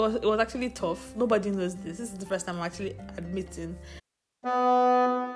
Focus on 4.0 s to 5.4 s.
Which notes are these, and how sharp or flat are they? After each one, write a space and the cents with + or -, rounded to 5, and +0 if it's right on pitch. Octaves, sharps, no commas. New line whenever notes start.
B3 +15